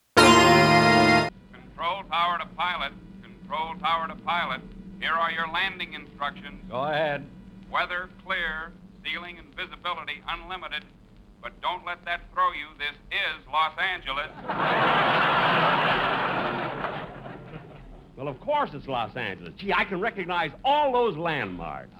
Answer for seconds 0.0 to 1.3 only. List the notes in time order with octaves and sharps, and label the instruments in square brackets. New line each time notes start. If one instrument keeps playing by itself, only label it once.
[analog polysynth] D#2 A2 F4 A#5 C6 D#7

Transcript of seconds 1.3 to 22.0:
Control tower to pilot. Control tower to pilot. Here are your landing instructions. Go ahead. Weather clear. Ceiling and visibility unlimited. But don't let that throw you. This is Los Angeles. Well, of course it's Los Angeles. Gee, I can recognize all those landmarks.